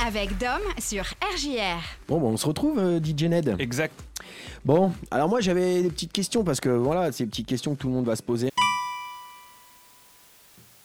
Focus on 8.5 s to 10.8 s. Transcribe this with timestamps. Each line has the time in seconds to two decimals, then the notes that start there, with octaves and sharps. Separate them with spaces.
8.58 B5 D6